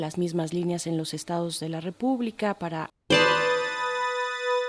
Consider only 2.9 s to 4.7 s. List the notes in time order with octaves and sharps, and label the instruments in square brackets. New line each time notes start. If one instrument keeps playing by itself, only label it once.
[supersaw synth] B4 D#6 A6 [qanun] C5 D5 A5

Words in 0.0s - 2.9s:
las mismas líneas en los estados de la República para